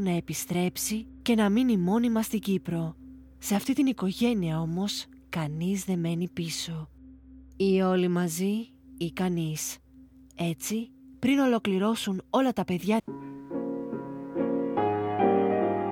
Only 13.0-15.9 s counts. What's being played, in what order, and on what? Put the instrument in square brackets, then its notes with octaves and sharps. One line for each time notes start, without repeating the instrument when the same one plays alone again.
[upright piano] C#3
F3 A#3 C#4
C#3
F3 A#3 C#4
G#2 G#4 G#5
G3 A#3 C#4 G4 G5
D#5
G#2 F4 F5